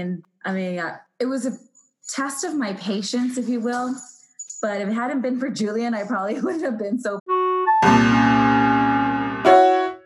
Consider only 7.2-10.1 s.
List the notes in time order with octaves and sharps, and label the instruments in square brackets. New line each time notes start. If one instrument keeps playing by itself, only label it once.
[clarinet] F#4
A5
[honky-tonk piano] C2 A#2
[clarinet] C#4
[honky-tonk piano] E4 F#4 C#5